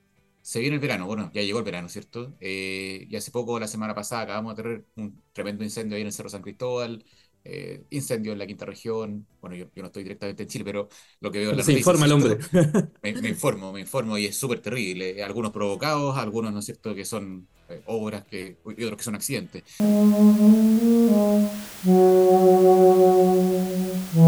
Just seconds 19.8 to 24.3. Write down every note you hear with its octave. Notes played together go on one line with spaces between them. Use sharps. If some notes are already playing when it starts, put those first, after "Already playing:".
Already playing: G#3
G#3
A3
A#3
G#3
F#3
E3